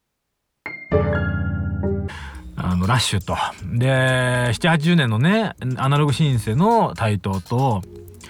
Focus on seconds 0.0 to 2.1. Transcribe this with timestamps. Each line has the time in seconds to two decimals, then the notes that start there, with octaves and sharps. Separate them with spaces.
0.66 C7
0.92 E2 G2 C#3 G#4 A4 D5
1.13 F6 G#6
1.83 G3